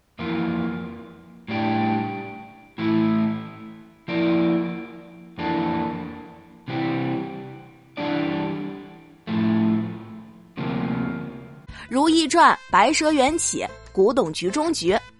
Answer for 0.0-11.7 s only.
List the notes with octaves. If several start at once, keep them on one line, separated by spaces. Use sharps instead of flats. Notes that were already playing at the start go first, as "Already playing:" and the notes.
F2 E3 A#3 F4
A2 G3 D4 G4
A2 E3 A3 E4
F3 A#3 E4 A#4 D5
F2 E3 A#3 D4 A4
C3 E3 G3 C4
E3 G3 D4 A4 D5
A2 F3 A3
D2 C3 F3 A#3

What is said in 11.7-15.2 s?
《如懿传》《白蛇缘起》《古董局中局》。